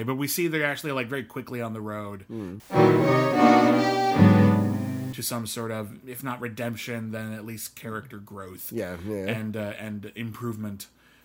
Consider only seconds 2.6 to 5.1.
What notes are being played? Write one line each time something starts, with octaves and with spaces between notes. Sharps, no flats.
A#2 D#3 E3 F#3 G3
C3 D#4 G4 C#5
B2 A#3 B3 D4 D#4 F#4
G4
G#2 D3 F#3 B3 D4
C3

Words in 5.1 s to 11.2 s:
to some sort of, if not redemption, then at least character growth. Yeah, yeah. and uh, and improvement.